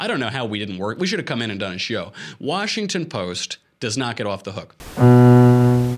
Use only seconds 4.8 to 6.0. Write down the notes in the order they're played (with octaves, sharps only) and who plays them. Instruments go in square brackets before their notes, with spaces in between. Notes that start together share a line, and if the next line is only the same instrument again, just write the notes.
[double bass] B2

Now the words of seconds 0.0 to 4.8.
I don't know how we didn't work. We should have come in and done a show. Washington Post does not get off the hook.